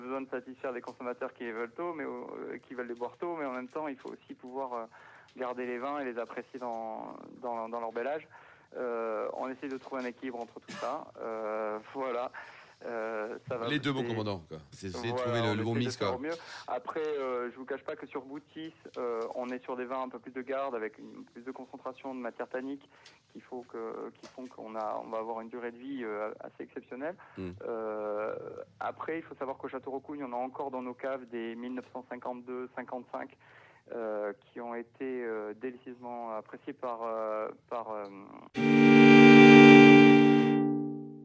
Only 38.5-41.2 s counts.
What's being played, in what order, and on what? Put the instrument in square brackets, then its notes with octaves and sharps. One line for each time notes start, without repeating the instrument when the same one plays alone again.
[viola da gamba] D3 A#3 G4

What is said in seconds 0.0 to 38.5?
besoin de satisfaire des consommateurs qui veulent tôt, mais euh, qui veulent les boire tôt, mais en même temps, il faut aussi pouvoir euh, garder les vins et les apprécier dans, dans, dans leur bel âge. Euh, on essaie de trouver un équilibre entre tout ça. Euh, voilà. Euh, ça va Les deux, mon c'est- commandant. quoi. C'est voilà, trouver le, on le bon mix. Quoi. mieux. Après, euh, je vous cache pas que sur Boutis, euh, on est sur des vins un peu plus de garde, avec une, plus de concentration de matière tannique, qui, faut que, qui font qu'on a, on va avoir une durée de vie euh, assez exceptionnelle. Mm. Euh, après, il faut savoir qu'au Château Recougne, on a encore dans nos caves des 1952-55 euh, qui ont été euh, délicieusement appréciés par, euh, par